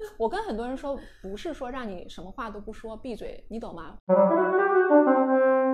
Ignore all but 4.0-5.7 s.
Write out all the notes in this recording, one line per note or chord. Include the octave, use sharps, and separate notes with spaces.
F#3
G3
E4
F#4
F#4
G4
F#4
D4
C4
C4